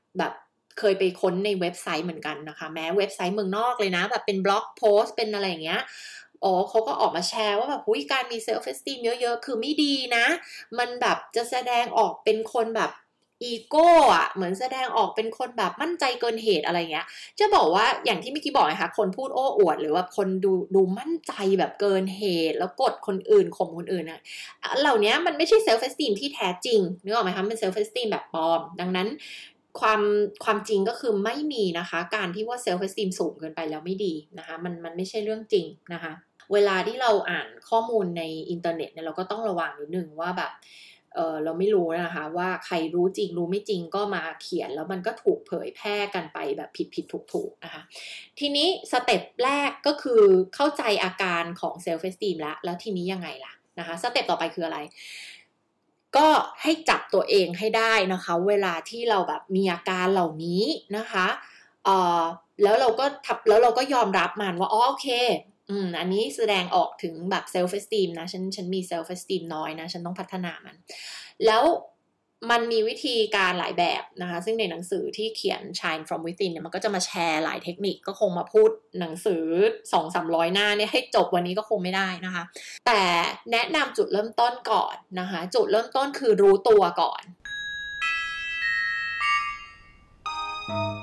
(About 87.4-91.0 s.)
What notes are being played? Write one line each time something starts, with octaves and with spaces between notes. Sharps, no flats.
G#6
E6 B6 D#7 E7 G7
A#6
D6 C7 C#7 F7
D#4 G#4 G5 D#6
G#2 D#4 E5 D6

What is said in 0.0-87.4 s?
แบบ เคยไปค้นในเว็บไซต์เหมือนกันนะคะ แม้เว็บไซต์เมืองนอกเลยนะ แบบเป็น blog post เป็นอะไรอย่างเงี้ย อ๋อเขาก็ออกมาแชร์ว่าแบบอุ๊ยการมี self-esteem เยอะๆ คือไม่ดีนะ มันแบบจะแสดงออกเป็นคนแบบอีโก้อะเหมือนแสดงออกเป็นคนแบบมั่นใจเกินเหตุอะไรเงี้ยจะบอกว่าอย่างที่เมื่อกี้บอกนะคะคนพูดโอ้อวด หรือว่าคนดูดูมั่นใจแบบเกินเหตุ แล้วกดคนอื่นข่มคนอื่นอะ เหล่านี้มันไม่ใช่ self-esteem ที่แท้จริงนึกออกไหมคะเป็น self-esteem แบบปลอม ดังนั้น ความ ความจริงก็คือไม่มีนะคะ การที่ว่า self-esteem สูงเกินไปแล้วไม่ดีนะคะ มันมันไม่ใช่เรื่องจริงนะคะ เวลาที่เราอ่านข้อมูลในอินเทอร์เน็ตเนี่ยเราก็ต้องระวังนิดนึงว่าแบบเออเราไม่รู้นะคะว่าใครรู้จริงรู้ไม่จริงก็มาเขียนแล้วมันก็ถูกเผยแพร่กันไปแบบผิดผิดถูกถูกนะคะ ทีนี้ step แรกก็คือ เข้าใจอาการของ self-esteem แล้วแล้วทีนี้ยังไงล่ะนะคะ step ต่อไปคืออะไร ก็ให้จับตัวเองให้ได้นะคะ เวลาที่เราแบบมีอาการเหล่านี้นะคะเออแล้วเราก็ทับแล้วเราก็ยอมรับมันว่าอ๋อโอเค อืมอันนี้แสดงออกถึงแบบ self-esteem นะ ฉันฉันมี self-esteem น้อยนะ ฉันต้องพัฒนามัน แล้ว มันมีวิธีการหลายแบบนะคะ ซึ่งในหนังสือที่เขียน Shine from within เนี่ยมันก็จะมาแชร์หลายเทคนิคก็คงมาพูดหนังสือ สองสามร้อยหน้าเนี่ยให้จบวันนี้ก็คงไม่ได้นะคะแต่แนะนำจุดเริ่มต้นก่อนนะคะ จุดเริ่มต้นคือรู้ตัวก่อน